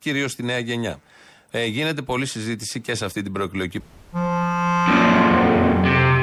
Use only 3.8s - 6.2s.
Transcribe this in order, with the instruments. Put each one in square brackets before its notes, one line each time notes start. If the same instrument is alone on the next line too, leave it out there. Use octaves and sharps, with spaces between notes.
[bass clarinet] F3
[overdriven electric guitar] F#2 A#2
[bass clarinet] F2
[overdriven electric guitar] C3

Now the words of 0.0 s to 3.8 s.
κυρίως στη νέα γενιά. Ε, γίνεται πολλή συζήτηση και σε αυτή την προεκλογική